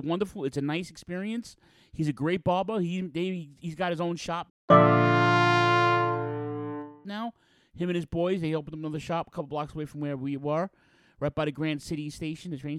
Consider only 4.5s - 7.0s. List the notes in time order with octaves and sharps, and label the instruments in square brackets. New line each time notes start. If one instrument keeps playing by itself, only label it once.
[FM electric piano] A#2 F3 [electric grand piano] D3 [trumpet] F4 [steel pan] D5 E5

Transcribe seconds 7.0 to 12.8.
now. Him and his boys, they opened another shop a couple blocks away from where we were, right by the Grant City station, the train